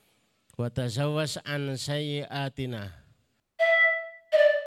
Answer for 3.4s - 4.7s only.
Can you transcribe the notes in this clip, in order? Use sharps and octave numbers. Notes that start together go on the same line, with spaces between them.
E5
D#5
D5